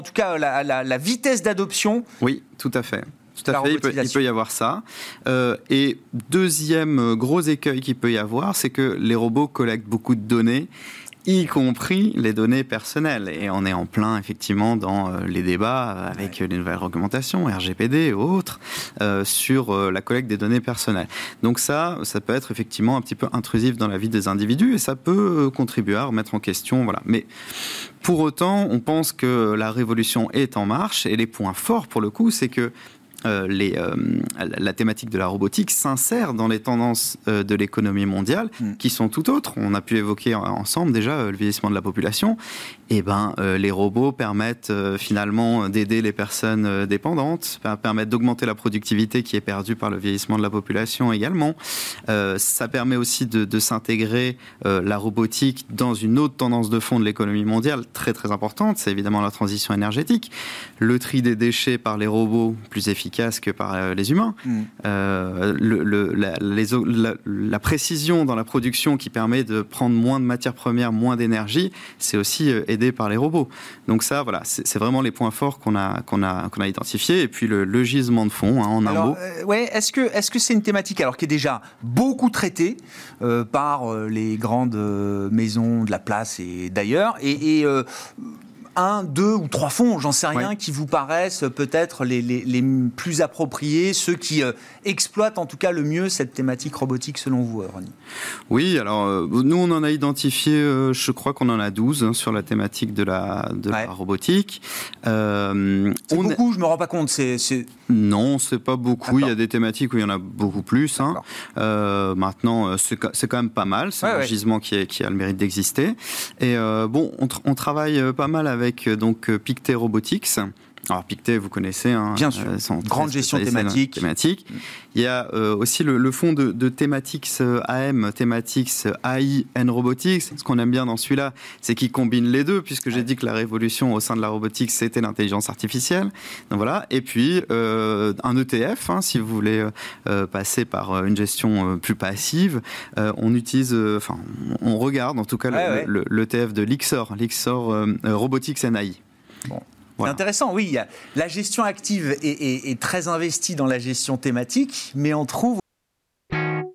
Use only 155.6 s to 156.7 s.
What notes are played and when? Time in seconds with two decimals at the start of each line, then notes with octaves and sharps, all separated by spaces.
156.32 A2 D#3 F3 C#4 F#4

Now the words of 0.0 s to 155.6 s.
tout cas la, la- la vitesse d'adoption. Oui, tout à fait. Tout à fait, il peut, il robotisation. peut y avoir ça. Euh, et deuxième euh, gros écueil qu'il peut y avoir, c'est que les robots collectent beaucoup de données, y compris les données personnelles. Et on est en plein, effectivement, dans euh, les débats euh, avec les nouvelles réglementations, RGPD et autres, euh, sur euh, la collecte des données personnelles. Donc ça, ça peut être effectivement un petit peu intrusif dans la vie des individus et ça peut euh, contribuer à remettre en question. Voilà. Mais pour autant, on pense que la révolution est en marche et les points forts pour le coup, c'est que euh, les, euh, la thématique de la robotique s'insère dans les tendances euh, de l'économie mondiale Mm. qui sont tout autres. On a pu évoquer en- ensemble déjà le vieillissement de la population. Et ben, euh, les robots permettent finalement d'aider les personnes dépendantes, per- permettent d'augmenter la productivité qui est perdue par le vieillissement de la population également. Ça permet aussi de, de s'intégrer la robotique dans une autre tendance de fond de l'économie mondiale très très importante, c'est évidemment la transition énergétique. Le tri des déchets par les robots plus efficace que par euh, les humains. Mm. Euh, le- le- la, les o- la- la précision dans la production qui permet de prendre moins de matières premières, moins d'énergie, c'est aussi euh, aidé par les robots. Donc ça, voilà, c'est c'est vraiment les points forts qu'on a, qu'on a, qu'on a identifiés. Et puis le, le gisement de fond, hein, en un Alors, mot. euh, ouais, est-ce que est-ce que c'est une thématique alors qui est déjà beaucoup traitée euh, par les grandes maisons de la place et d'ailleurs et, et, un, deux ou trois fonds, j'en sais rien, qui vous paraissent peut-être les, les- les plus appropriés, ceux qui euh, exploitent en tout cas le mieux cette thématique robotique selon vous, euh, Ronnie Oui, alors euh, nous on en a identifié, euh, je crois qu'on en a 12 hein, sur la thématique de la, de Ouais. la robotique. C'est beaucoup, je me rends pas compte. C'est, c'est- Non, c'est pas beaucoup. Il y a des thématiques où il y en a beaucoup plus. Hein. Maintenant, c'est c'est quand même pas mal. C'est Ouais, un ouais. gisement qui, est- qui a le mérite d'exister. Et bon, on, on travaille pas mal avec euh, donc euh, Pictet Robotics. Alors Pictet, vous connaissez, hein, Bien sûr. très Grande gestion thématique. thématique. Il y a euh, aussi le, le fonds de, de Thematics euh, AM, Thematics euh, AI and Robotics. Ce qu'on aime bien dans celui-là, c'est qu'il combine les deux, puisque j'ai dit que la révolution au sein de la robotique, c'était l'intelligence artificielle. Donc voilà. Et puis euh, un ETF, hein, si vous voulez euh, euh, passer par euh, une gestion euh, plus passive, euh, on utilise, euh, enfin, on regarde en tout cas le- Ouais, le- l'ETF de l'IXOR, l'IXOR euh, euh, Robotics and AI. Bon. Voilà. C'est intéressant, oui. La gestion active est, est- est très investie dans la gestion thématique, mais on trouve